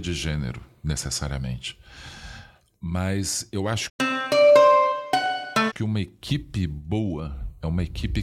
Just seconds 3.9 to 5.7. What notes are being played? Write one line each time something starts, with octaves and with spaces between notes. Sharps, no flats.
C4
D5
C5
F#5
A3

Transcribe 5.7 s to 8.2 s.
que uma equipe boa é uma equipe